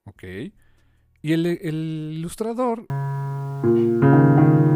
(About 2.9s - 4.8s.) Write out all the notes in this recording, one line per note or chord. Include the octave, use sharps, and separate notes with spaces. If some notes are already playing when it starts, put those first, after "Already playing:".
Already playing: C#3
A#2
C#3
D#3
D#3